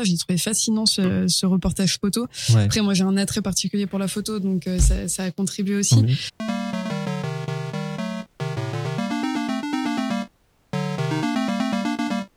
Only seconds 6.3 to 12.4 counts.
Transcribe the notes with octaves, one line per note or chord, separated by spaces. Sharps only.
A3
G3 A#3
F#3 A3
A3
D#3 G3
D3 F#3
C3 D#3
C3 D#3
D#3 G3
F#3 A3
C3 D#3
A2 C3
A#2 D3
C3 D#3
G3 A#3
A#3 D4
C4 D#4
A#3 D4
A3 C4
D4
C4 D#4
A#3 D4
A3 C4
G3 A#3
D3 F#3
C3 D#3
D#4
A#3 D4
A3 C4
G3 A#3
A3 C4
G3 A#3
A#3 D4
A#3 D4
G3 A#3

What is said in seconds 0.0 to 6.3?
J'ai trouvé fascinant ce, ce reportage photo. Ouais. Après, moi, j'ai un attrait particulier pour la photo, donc ça, ça a contribué aussi.